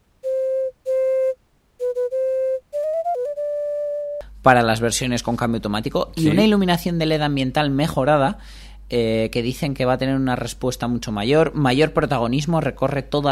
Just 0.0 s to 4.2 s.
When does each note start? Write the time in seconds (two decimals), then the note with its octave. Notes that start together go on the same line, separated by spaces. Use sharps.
0.24 C5
0.86 C5
1.80 B4
1.95 B4
2.11 C5
2.73 D5
2.84 D#5
2.94 E5
3.05 F5
3.15 B4
3.25 D5
3.36 D5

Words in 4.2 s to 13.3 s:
para las versiones con cambio automático y Sí. una iluminación de LED ambiental mejorada eh, que dicen que va a tener una respuesta mucho mayor, mayor protagonismo, recorre toda